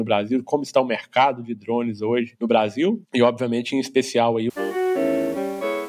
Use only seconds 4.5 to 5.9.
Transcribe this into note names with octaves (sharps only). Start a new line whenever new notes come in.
G3 A#3 D4 F4 D5
F#4
E2 D#3 A3 C#4 E4
G3 C#4
G#3 B3 E4 A4 C#5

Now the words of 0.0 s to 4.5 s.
Brasil, como está o mercado de drones hoje no Brasil e obviamente em especial aí